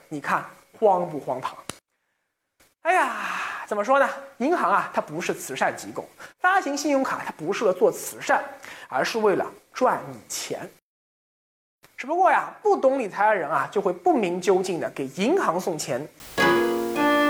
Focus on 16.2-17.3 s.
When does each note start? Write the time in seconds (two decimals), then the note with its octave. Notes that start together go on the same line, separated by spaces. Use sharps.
16.38 A#3 C#4 F4 G#4 B4
16.96 D4 G#5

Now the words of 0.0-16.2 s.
你看荒不荒唐？哎呀，怎么说呢？银行啊，它不是慈善机构，发行信用卡它不是为了做慈善，而是为了赚你钱。只不过呀，不懂理财的人啊，就会不明究竟的给银行送钱；